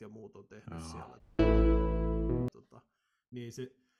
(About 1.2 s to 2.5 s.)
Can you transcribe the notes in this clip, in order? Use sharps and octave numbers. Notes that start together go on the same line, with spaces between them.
A1 A2 E3 E4
B2